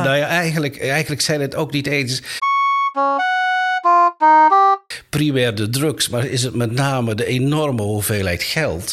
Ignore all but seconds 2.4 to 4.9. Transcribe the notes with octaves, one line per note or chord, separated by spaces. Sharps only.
C#6
C#4
F#5
F4
D#4
G4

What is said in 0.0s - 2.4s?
De, nou ja, eigenlijk, eigenlijk zijn het ook niet eens